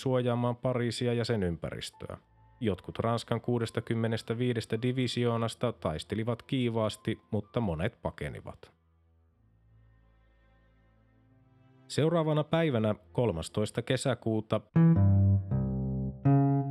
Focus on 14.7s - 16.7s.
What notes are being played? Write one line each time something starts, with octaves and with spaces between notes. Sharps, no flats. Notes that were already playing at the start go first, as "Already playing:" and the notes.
E3
G2
C2
C#3